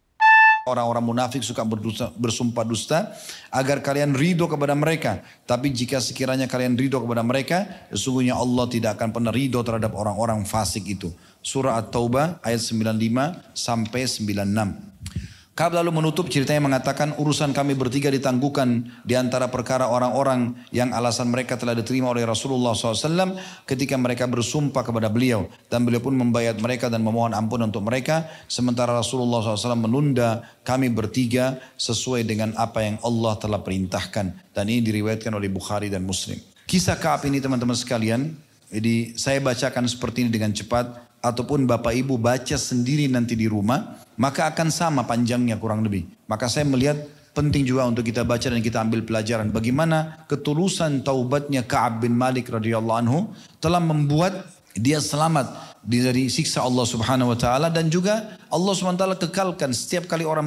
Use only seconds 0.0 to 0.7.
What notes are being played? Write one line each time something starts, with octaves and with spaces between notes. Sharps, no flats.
A5